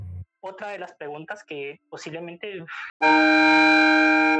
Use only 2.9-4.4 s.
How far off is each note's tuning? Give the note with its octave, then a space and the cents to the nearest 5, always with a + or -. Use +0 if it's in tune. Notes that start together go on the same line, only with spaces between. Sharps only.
D#4 +0 A#4 +0 G5 +30